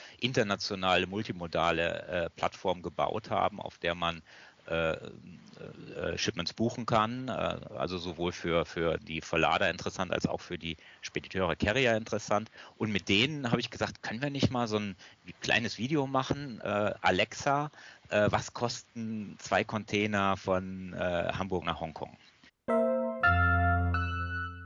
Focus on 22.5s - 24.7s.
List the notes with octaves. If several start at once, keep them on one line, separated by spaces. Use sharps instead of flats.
A#3 A#4 C5 E5
F2 F5 E6 F6 A6
E6 F#6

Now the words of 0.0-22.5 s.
internationale multimodale äh, Plattform gebaut haben, auf der man äh, äh, Shipments buchen kann, äh, also sowohl für, für die Verlader interessant als auch für die Spediteure Carrier interessant. Und mit denen habe ich gesagt, können wir nicht mal so ein kleines Video machen, äh, Alexa, äh, was kosten zwei Container von äh, Hamburg nach Hongkong?